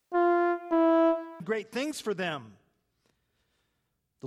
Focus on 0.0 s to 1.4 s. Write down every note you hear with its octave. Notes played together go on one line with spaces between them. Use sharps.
F4
E4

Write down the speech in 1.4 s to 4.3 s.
great things for them. The